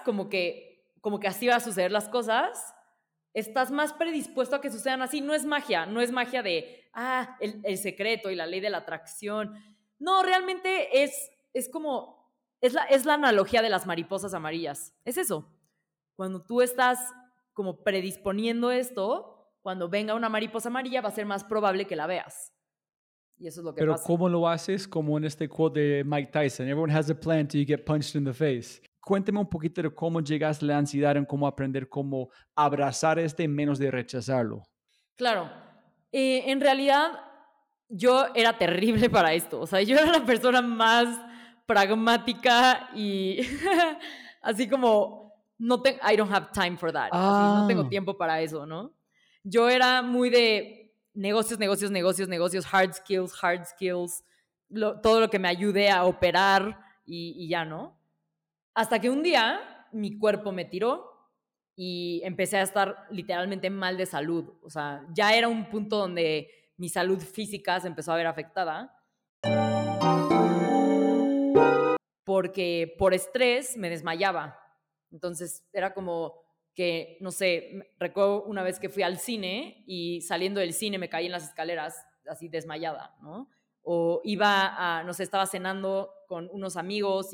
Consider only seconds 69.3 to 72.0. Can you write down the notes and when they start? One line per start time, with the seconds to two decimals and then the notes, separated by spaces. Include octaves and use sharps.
69.44 A2 F#3 D4 D5 G5
70.01 E3 C4 D4 F#4 A#5 C6 D#6
70.30 F3 G3 A#3 E4 A4 F#5 G5
70.67 C#4
71.55 D3 D#4 G4 A#4 B4 D#6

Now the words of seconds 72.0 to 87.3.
porque por estrés me desmayaba. Entonces era como que, no sé, recuerdo una vez que fui al cine y saliendo del cine me caí en las escaleras así desmayada, ¿no? O iba a, no sé, estaba cenando con unos amigos